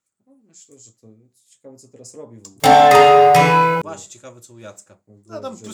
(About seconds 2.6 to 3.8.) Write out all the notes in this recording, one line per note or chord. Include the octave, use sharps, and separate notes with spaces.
D3 A3 C4
G#4 A#5
E3 B4